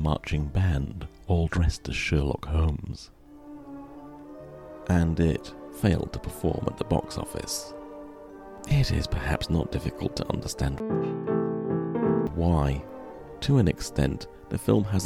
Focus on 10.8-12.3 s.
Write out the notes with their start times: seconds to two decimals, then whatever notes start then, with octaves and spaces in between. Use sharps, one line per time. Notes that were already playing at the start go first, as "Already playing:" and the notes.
Already playing: A3
10.90 C3 E3
11.27 C3 E3 A3
11.64 C3
11.70 E3
11.95 A#3
12.02 C3 E3 A3